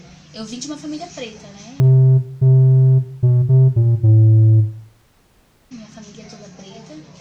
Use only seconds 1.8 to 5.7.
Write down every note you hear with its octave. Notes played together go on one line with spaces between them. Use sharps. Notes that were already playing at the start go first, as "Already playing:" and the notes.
Already playing: C3
C3
B2
C3
A#2
A2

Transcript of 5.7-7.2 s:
Minha família é toda preta,